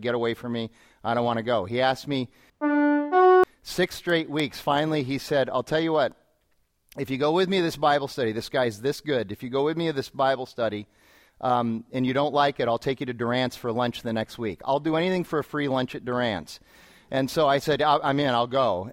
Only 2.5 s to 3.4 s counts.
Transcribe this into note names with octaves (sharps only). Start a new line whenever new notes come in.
D4
F#4